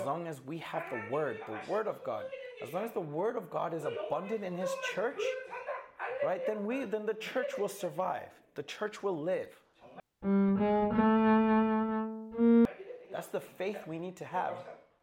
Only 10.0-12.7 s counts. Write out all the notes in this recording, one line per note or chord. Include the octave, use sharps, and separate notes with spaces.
G3
G#3
A3
A#3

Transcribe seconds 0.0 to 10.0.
long as we have the word, the word of God, as long as the word of God is abundant in his church, right? Then we then the church will survive. The church will live.